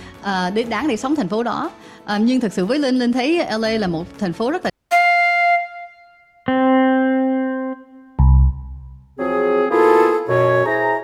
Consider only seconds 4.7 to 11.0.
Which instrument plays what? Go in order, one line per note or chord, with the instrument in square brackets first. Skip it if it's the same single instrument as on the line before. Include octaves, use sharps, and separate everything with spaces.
[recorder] F5
[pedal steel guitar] C4
[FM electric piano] C2
[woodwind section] F3 F#3 C4 G#4
B2 A#3 E4 F4 G#4 A4
F#2 B2 C#5
E4 G#4 C5 A#5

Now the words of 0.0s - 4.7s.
à, để đáng để sống thành phố đó à, nhưng thực sự với linh linh thấy LA là một thành phố rất là